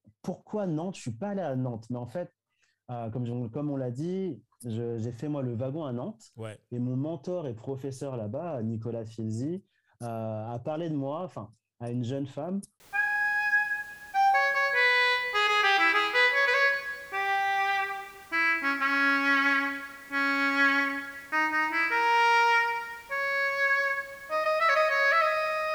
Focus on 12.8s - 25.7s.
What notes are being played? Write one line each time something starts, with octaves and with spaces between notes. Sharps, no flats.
G#5
G5
C#5
C#5
B4
G#4
G#4
G4
E4
G#4
B4
C#5
B4
C#5
G4
E4
C#4
C#4
C#4
D#4
D#4
E4
A#4
C#5
D#5
D#5
E5
C#5
D#5
C#5
E5
D#5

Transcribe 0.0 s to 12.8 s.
pourquoi Nantes Je suis pas allé à Nantes, mais en fait, euh, comme, je- comme on l'a dit, j'ai fait moi le wagon à Nantes Ouais. et mon mentor et professeur là-bas, Nicolas Filzi, euh, a parlé de moi, enfin, à une jeune femme,